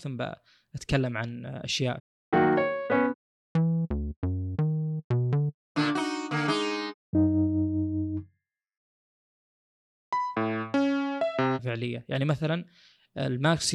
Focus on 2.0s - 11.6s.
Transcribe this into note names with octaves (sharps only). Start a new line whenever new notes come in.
D#3 F#3 A#3 F#4
C#5
B3 C#4
E3
D2
F#2
D#3
B2
D3
A#2 D3 D4
D#4 F#4
D3 A#3
G#3 D#4
F#2 D#4
B5
A2
C#4
E5
C3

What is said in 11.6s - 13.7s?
فعلية. يعني مثلا ال max